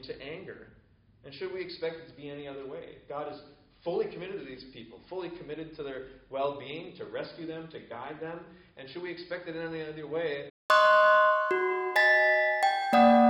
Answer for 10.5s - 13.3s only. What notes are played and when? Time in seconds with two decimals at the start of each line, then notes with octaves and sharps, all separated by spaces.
10.70 D#5 C6 C#6 D#6 F#6
11.51 F#4
11.96 D#5 G#5 A6 B6
12.63 G5
12.93 A#3 D5 F#5 D#6